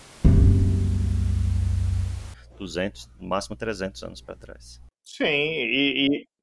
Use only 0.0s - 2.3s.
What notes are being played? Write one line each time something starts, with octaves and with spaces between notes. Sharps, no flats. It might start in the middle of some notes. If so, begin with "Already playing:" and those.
F#1 C2